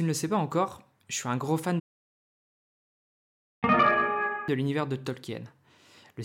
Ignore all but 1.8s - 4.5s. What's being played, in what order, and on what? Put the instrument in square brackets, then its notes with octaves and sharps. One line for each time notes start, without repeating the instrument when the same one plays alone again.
[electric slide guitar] A#3
D#5
F4
D5
G#4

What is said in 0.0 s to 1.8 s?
ne le sais pas encore, je suis un gros fan